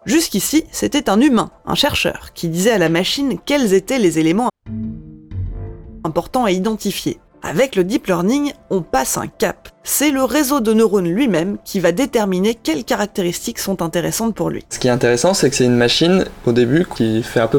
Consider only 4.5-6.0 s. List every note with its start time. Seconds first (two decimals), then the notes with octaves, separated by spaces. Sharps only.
4.66 G#2 A3
4.83 D#3
5.31 F#1
5.46 G1
5.67 D#3
5.84 D2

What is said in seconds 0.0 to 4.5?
Jusqu'ici, c'était un humain, un chercheur, qui disait à la machine quels étaient les éléments